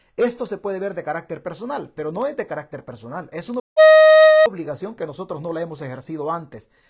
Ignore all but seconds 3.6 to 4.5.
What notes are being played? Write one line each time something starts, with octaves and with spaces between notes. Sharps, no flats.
D#5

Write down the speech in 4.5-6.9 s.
obligación que nosotros no la hemos ejercido antes.